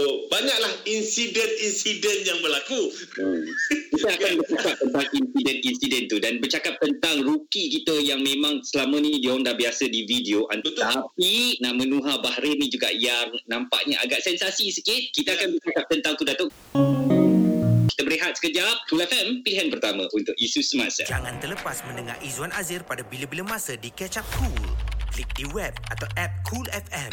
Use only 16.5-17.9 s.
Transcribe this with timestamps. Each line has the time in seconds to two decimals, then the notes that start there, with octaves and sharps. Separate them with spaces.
16.75 C#3 C#4 C#5
16.93 C4
17.10 F#3 D#4 D#5
17.27 A#3
17.45 F3
17.62 A#2